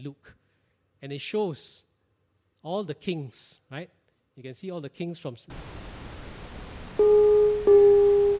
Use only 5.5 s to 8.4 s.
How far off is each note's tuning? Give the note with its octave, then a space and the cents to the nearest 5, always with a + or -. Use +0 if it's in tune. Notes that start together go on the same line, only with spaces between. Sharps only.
G#4 +15
G#4 -40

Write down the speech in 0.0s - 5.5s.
Luke, and it shows all the kings, right? You can see all the kings from a